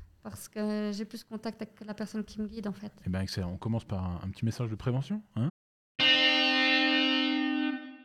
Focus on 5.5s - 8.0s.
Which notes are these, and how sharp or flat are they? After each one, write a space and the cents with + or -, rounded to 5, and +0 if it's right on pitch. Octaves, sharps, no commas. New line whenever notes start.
C4 +0 D#4 -40